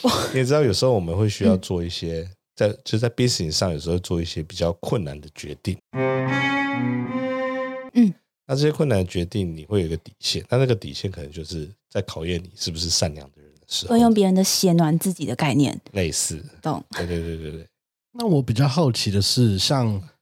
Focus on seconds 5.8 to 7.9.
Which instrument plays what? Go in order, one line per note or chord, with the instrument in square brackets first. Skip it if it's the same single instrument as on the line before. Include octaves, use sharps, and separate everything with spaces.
[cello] C3
C#4
B2
C4